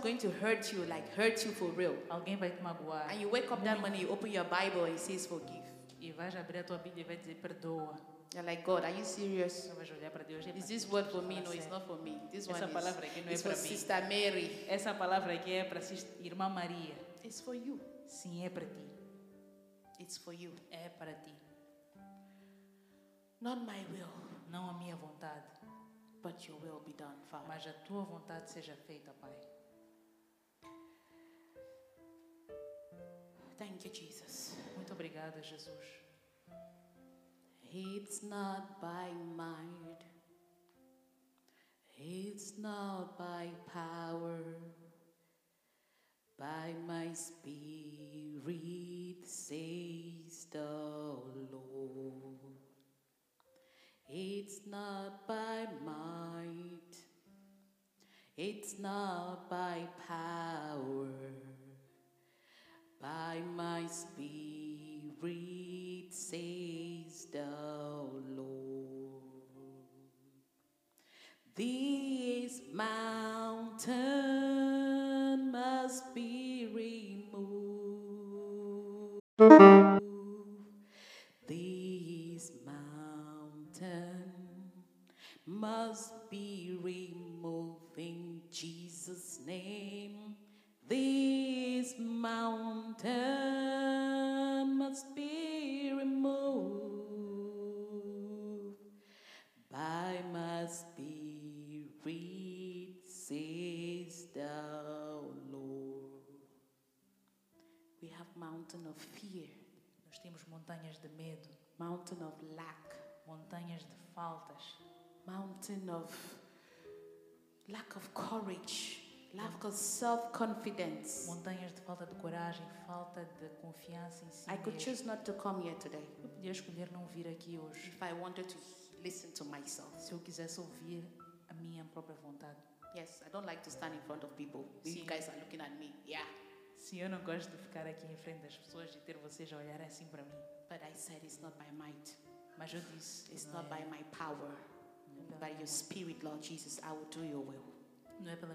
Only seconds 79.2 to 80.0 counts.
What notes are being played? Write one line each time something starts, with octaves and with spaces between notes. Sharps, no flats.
A3
D#4
G3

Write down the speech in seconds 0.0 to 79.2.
going to hurt you, like hurt you for real. Alguém vai te magoar And you wake up that morning, you open your Bible, and it says forgive. e vais abrir a tua Bíblia e vai dizer perdoa. You're like, God, are you serious? Você vai olhar para Deus Is "Epá, this word for me? No, it's sério." not for me. This Essa one palavra aqui não é para mim. Sister Mary. Essa palavra aqui é para irmã Maria. It's for you. Sim, é para ti. It's for you. É para ti. Not my will, Não a minha vontade, but your will be done, Father. mas a tua vontade seja feita, Pai. Thank you, Jesus. Muito obrigada, Jesus. It's not by might, it's not by power, by my spirit, says the Lord. It's not by might, it's not by power. By my spirit, says the Lord. This must be removed.